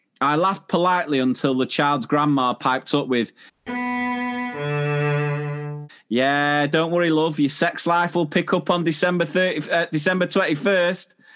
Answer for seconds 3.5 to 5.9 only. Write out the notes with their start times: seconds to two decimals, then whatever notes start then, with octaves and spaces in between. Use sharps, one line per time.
3.67 B3
4.56 D3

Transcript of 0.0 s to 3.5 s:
I laughed politely until the child's grandma piped up with,